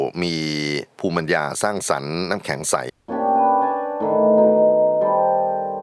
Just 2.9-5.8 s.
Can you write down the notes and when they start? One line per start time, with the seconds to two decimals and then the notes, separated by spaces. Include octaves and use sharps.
3.08 A#2 C#4 D4 G4
3.35 B4
3.61 D5 G#5 A5
4.00 A2 D#3 E3
4.37 B2 D#4
5.01 G3 A4 C5